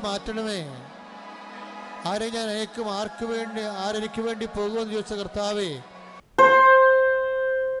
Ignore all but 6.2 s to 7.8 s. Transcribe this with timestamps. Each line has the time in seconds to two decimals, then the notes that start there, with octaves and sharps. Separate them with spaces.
6.38 C5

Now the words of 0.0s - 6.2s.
മാറ്റണമേ. ആരെ ഞാൻ അയക്കും? ആർക്ക് വേണ്ടി? ആരെനിക്ക് വേണ്ടി പോകുമെന്ന് ചോദിച്ച കർത്താവേ